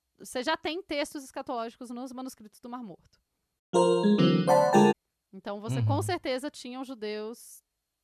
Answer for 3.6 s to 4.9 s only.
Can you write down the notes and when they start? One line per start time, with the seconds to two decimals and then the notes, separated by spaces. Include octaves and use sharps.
3.73 F3 F4 A#4 C5
4.03 G#3
4.18 D3 E3 F#3 A#3 C4
4.47 C5 D5 F#5 A5 B5
4.73 D3 G#3 F4 A#4 G5 A5